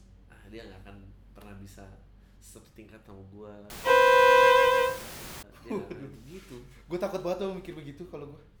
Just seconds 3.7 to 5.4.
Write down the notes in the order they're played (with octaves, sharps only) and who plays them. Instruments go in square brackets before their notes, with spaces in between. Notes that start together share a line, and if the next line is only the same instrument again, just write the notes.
[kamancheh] B4 C5